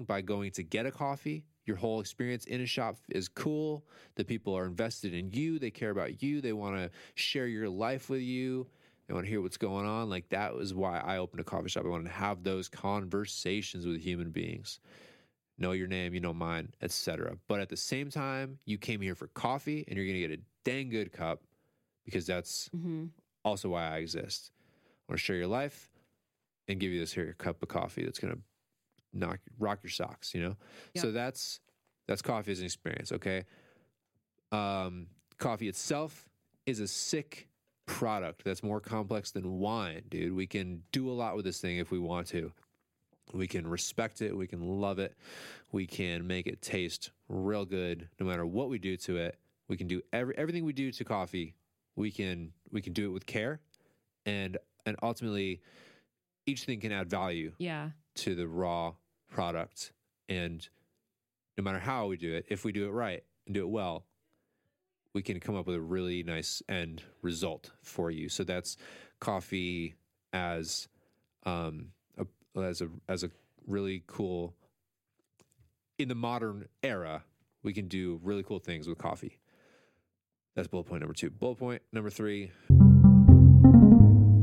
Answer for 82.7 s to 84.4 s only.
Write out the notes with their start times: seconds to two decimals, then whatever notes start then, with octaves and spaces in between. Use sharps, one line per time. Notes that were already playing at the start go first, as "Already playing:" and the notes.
Already playing: F2 C3
82.80 G3
83.04 G3
83.28 F2 C3 C4
83.64 C4
83.74 A#3
83.82 G#3
83.91 A#3
84.00 G#2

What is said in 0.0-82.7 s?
by going to get a coffee your whole experience in a shop is cool. The people are invested in you. They care about you. They want to share your life with you. They want to hear what's going on. Like that was why i opened a coffee shop. I wanted to have those conversations with human beings. Know your name, you know mine, etc. But at the same time, you came here for coffee and you're going to get a dang good cup because that's mm-hmm. also why I exist. I want to share your life and give you this here cup of coffee that's going to knock rock your socks, you know? So that's that's coffee as an experience, okay? Um, coffee itself is a sick product that's more complex than wine, dude. We can do a lot with this thing if we want to. We can respect it. We can love it. We can make it taste real good no matter what we do to it. We can do every, everything we do to coffee. We can we can do it with care, and and ultimately, each thing can add value Yeah. To the raw product. And no matter how we do it, if we do it right and do it well, we can come up with a really nice end result for you. So that's coffee as um a, as a as a really cool in the modern era, we can do really cool things with coffee. That's bullet point number two. Bullet point number three,